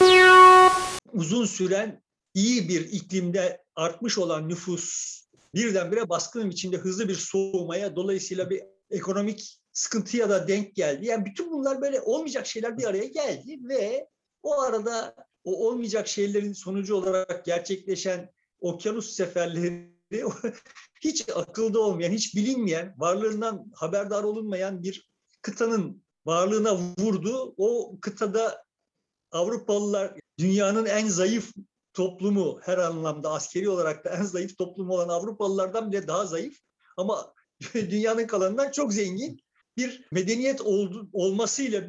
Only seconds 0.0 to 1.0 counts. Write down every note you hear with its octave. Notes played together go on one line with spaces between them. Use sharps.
F#4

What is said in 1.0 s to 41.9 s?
Uzun süren iyi bir iklimde artmış olan nüfus birdenbire baskın içinde hızlı bir soğumaya dolayısıyla bir ekonomik sıkıntıya da denk geldi. Yani bütün bunlar böyle olmayacak şeyler bir araya geldi ve o arada o olmayacak şeylerin sonucu olarak gerçekleşen okyanus seferleri hiç akılda olmayan, hiç bilinmeyen, varlığından haberdar olunmayan bir kıtanın varlığına vurdu. O kıtada Avrupalılar dünyanın en zayıf toplumu her anlamda askeri olarak da en zayıf toplumu olan Avrupalılardan bile daha zayıf ama dünyanın kalanından çok zengin bir medeniyet oldu, olmasıyla